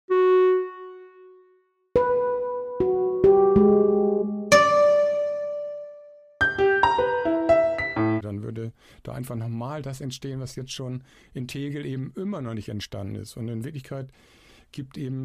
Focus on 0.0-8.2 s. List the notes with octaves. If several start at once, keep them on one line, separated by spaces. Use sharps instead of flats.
F#4
B4
F#4
G4
G#3
D5
G6
G4
A#5
B4
E4
E5
B6
A2